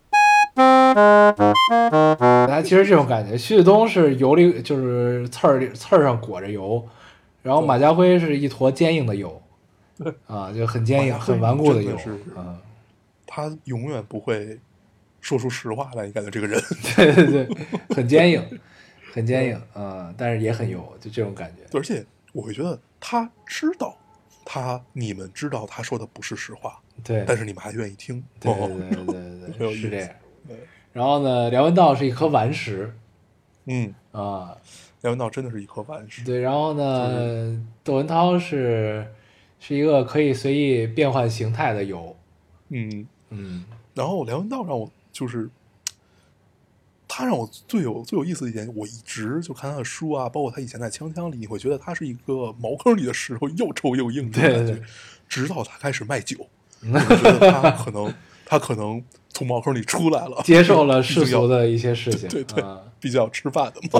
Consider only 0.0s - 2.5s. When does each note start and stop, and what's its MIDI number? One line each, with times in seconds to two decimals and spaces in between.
0.13 0.43 80
0.58 0.92 60
0.96 1.29 56
1.39 1.52 44
1.55 1.67 84
1.70 1.88 58
1.92 2.13 51
2.21 2.45 47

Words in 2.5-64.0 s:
他其实这种感觉，徐子东是油里就是刺儿里刺儿上裹着油，然后马家辉是一坨坚硬的油，对。啊，就很坚硬、家辉很顽固的油真的是，啊，他永远不会说出实话来。你感觉这个人，对对对，很坚硬，很坚硬啊，但是也很油，就这种感觉。而且我会觉得他知道，他你们知道他说的不是实话，对，但是你们还愿意听。对哦对对对对， 是这样。对。然后呢，梁文道是一颗顽石。嗯，啊，梁文道真的是一颗顽石。对，然后呢，窦文涛是是一个可以随意变换形态的油，嗯，嗯。然后梁文道让我就是，他让我最有最有意思的一点，我一直就看他的书啊，包括他以前在《锵锵》里，你会觉得他是一个茅坑里的石头，又臭又硬的感觉。对对对直到他开始卖酒，我觉得他可能他可能从茅坑里出来了，接受了 世俗的一些事情，对对，啊毕竟要吃饭的嘛。